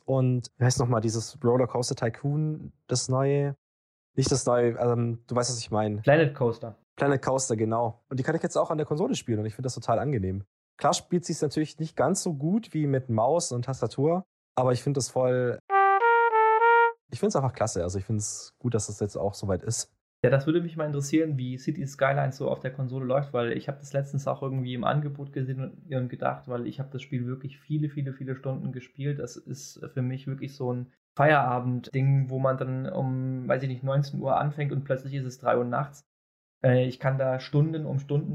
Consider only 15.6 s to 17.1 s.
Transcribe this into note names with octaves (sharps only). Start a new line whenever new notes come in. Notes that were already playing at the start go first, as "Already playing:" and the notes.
G4
A#4
A4
A#4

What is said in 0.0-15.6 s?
und wie heißt nochmal dieses Rollercoaster Tycoon, das neue. Nicht das neue, ähm, du weißt, was ich meine. Planet Coaster. Planet Coaster, genau. Und die kann ich jetzt auch an der Konsole spielen und ich finde das total angenehm. Klar spielt sie es natürlich nicht ganz so gut wie mit Maus und Tastatur, aber ich finde das voll,